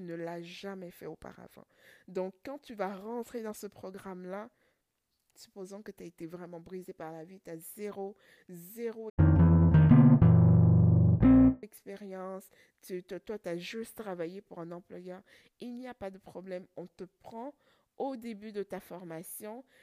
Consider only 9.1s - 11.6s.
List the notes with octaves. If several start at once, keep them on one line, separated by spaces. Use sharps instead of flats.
F2 D#3
F2 E3
F2 D#3
B2 D3 A#3 B3
F#2 A#2 E3
A#1 F3 C4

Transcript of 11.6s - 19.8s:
expérience, tu, toi, tu as juste travaillé pour un employeur, il n'y a pas de problème. On te prend au début de ta formation